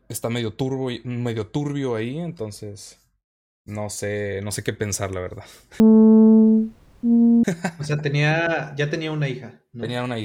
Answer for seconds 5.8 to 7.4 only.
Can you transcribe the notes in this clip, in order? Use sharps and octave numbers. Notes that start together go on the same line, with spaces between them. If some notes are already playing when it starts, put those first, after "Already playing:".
Already playing: A3
A#3